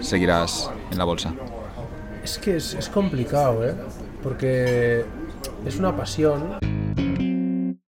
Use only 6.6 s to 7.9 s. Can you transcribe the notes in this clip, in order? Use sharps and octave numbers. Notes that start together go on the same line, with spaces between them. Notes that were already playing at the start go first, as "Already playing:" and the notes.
G#1 G#2
F#1 E2 F3 C#4
F#3 C4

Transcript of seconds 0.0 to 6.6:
seguirás en la bolsa? Es que es, es complicado, ¿eh? Porque es una pasión.